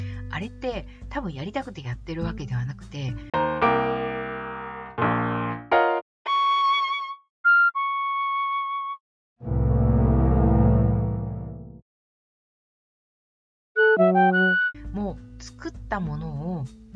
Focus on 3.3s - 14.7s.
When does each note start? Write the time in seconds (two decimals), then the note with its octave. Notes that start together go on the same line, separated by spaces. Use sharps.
3.34 D#2 C5 A#5
3.62 C2 A#3 G5 D6 D7
4.98 A#1 A#2
5.71 F4 A#4 C#5 D#5 F5 F#5
6.27 C#6
7.45 F6
7.75 C#6
9.43 C2 A2 E3 A#3
13.76 A4 F#6
13.98 F#3 E5
14.14 G5
14.33 F#6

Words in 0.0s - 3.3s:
あれって多分やりたくてやってるわけではなくて、